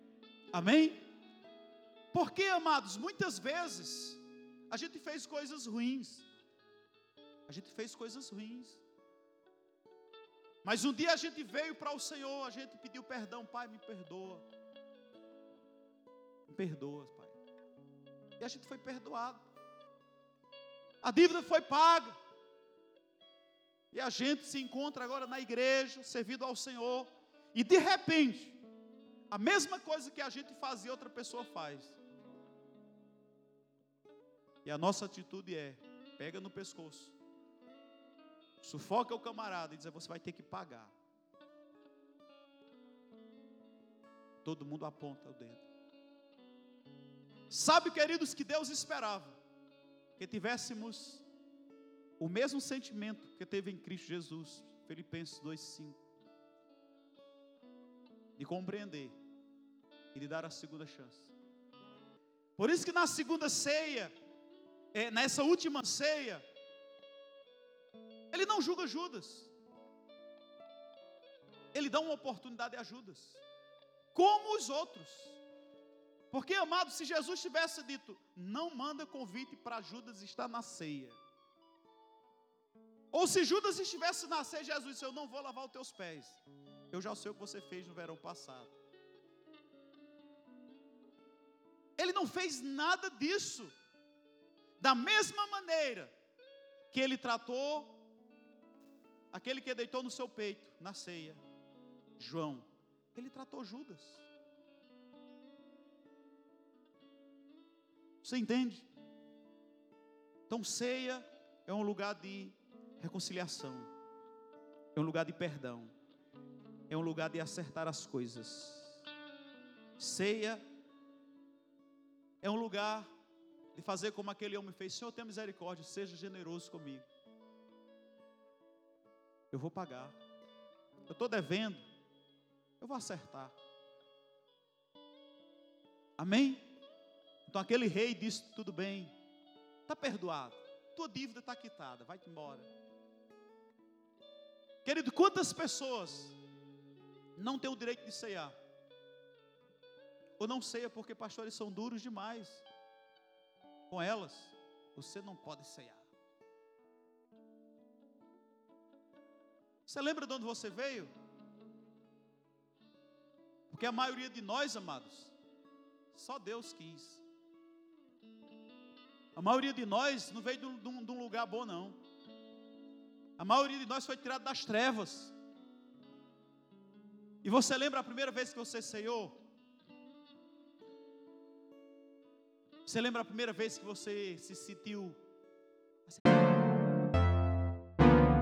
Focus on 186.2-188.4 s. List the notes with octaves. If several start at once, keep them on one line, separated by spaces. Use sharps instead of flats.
D3 F3 F#3 A3 A#3 C5
F2 E5
C#2 D3 E3 F3 A#3 B3